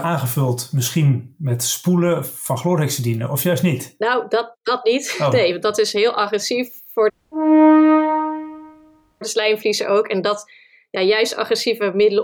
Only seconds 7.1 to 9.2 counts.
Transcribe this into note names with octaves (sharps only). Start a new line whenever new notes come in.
D#4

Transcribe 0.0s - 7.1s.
aangevuld misschien met spoelen van chlorhexidine, of juist niet? Nou, dat, dat niet. Oh. Nee, want dat is heel agressief voor